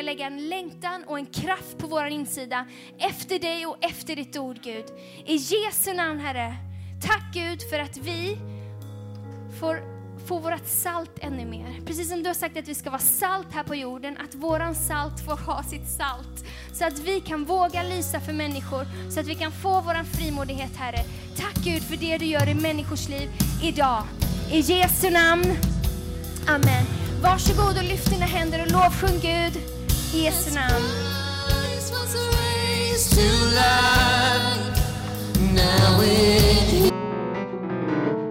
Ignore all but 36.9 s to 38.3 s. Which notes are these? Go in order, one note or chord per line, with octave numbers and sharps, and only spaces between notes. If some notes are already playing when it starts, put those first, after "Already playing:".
Already playing: B2 F#3 G#3
C#2
F3
B3
G3 B3
F#3
E3
B2 F3
D#3
D3 D#4
C#3
D#3 A3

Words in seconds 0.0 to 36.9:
lägga en längtan och en kraft på vår insida efter dig och efter ditt ord Gud. I Jesu namn Herre. Tack Gud för att vi får få vårt salt ännu mer. Precis som du har sagt att vi ska vara salt här på jorden, att våran salt får ha sitt salt. Så att vi kan våga lysa för människor, så att vi kan få våran frimodighet Herre. Tack Gud för det du gör i människors liv idag. I Jesu namn. Amen. Varsågod och lyft dina händer och lovsjung Gud. I Jesu namn. Now in